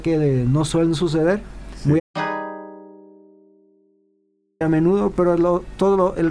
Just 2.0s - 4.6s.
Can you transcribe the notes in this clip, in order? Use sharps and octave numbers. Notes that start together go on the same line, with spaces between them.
G3 D#4 G#4 B4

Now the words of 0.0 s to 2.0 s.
que no suelen suceder muy